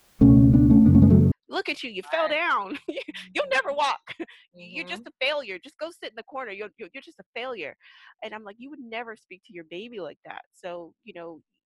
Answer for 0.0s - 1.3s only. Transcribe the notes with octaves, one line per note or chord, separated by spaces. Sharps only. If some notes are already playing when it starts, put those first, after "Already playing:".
C#2 B2 A3 C#4
B3 D4
A3 C#4
F#2 C#3 B3 D4
A3 C#4
G#3 B3
F#3 A3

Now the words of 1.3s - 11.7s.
Look at you, you right. fell down. you'll never mm-hmm. walk. Mm-hmm. You're just a failure. Just go sit in the corner. You're, you're you're just a failure. And I'm like, you would never speak to your baby like that. So, you know,